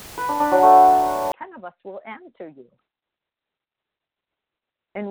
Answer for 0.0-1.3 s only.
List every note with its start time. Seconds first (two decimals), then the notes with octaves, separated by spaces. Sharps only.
0.18 B4
0.29 D4
0.40 D4
0.51 F#3
0.63 A3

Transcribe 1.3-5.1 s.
10 of us will answer you. And